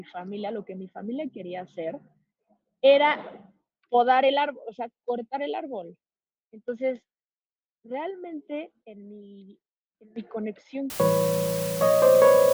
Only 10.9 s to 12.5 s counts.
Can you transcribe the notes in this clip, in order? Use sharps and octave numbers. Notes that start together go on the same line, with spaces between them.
A2 E3 G3 B4 C#5
A#2 F3 C#5 D#5
C5 D5
B4 C#5